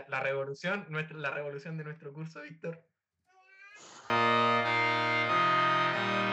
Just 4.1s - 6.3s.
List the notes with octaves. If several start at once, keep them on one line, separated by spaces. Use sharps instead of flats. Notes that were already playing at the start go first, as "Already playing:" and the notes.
Already playing: A#2 A#3 F4 D#5
A#2 A#3 D#4 F5
C3 F3 C4 D#4 D#5
A#2 G3 D#4 D#5